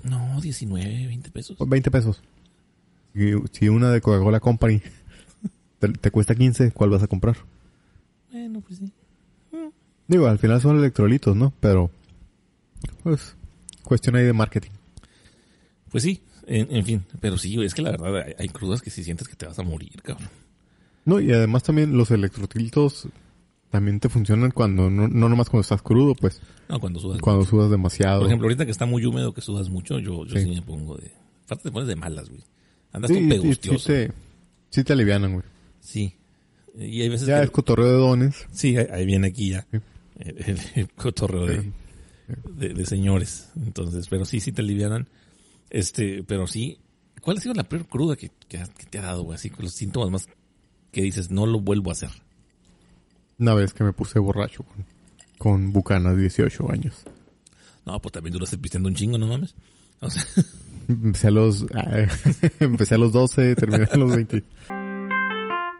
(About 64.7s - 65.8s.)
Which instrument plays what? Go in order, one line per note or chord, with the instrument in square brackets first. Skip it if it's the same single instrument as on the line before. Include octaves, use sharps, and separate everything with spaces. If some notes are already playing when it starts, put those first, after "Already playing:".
Already playing: [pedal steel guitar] G3 C4 G4
C5
A4
F4